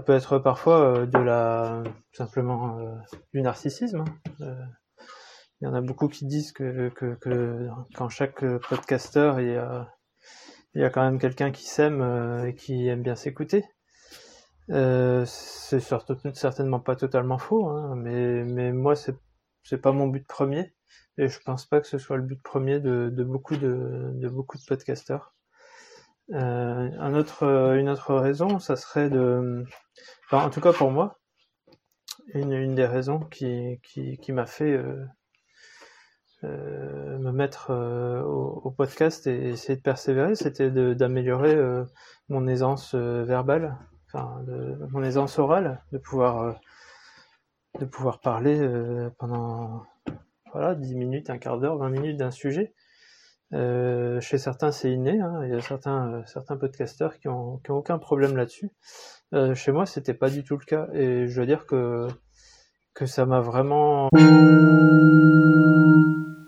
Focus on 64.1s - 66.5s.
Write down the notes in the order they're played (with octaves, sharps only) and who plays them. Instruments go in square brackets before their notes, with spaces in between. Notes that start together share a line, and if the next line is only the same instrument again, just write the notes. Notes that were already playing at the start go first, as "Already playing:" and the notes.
[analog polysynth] D#3 E3 D#4 F6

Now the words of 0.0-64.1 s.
peut être parfois de la simplement du narcissisme. Hein. Il y en a beaucoup qui disent que quand chaque podcasteur il y a, il y a quand même quelqu'un qui s'aime et qui aime bien s'écouter. Euh, c'est certainement pas totalement faux, hein, mais, moi c'est pas mon but premier et je pense pas que ce soit le but premier de, beaucoup de, de beaucoup de podcasteurs. Euh, une autre raison, ça serait de, en tout cas pour moi, une, des raisons qui, m'a fait euh, me mettre au, au, podcast et essayer de persévérer, c'était d'améliorer mon aisance verbale enfin, de, mon aisance orale, de pouvoir, euh, de pouvoir parler euh, pendant voilà, 10 minutes, un quart d'heure, 20 minutes d'un sujet. Euh, chez certains, c'est inné. Hein. Il y a certains, certains podcasteurs qui ont, aucun problème là-dessus. Chez moi, c'était pas du tout le cas. Et je dois dire que, ça m'a vraiment,